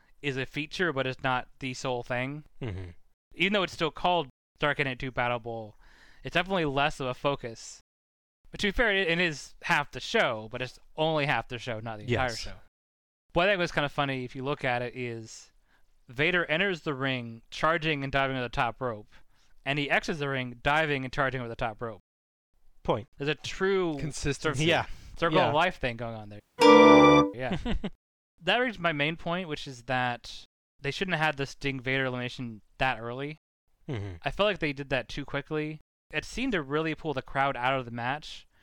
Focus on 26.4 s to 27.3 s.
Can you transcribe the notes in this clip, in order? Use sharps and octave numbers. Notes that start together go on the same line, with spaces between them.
D2 D4 A#4 B4 D6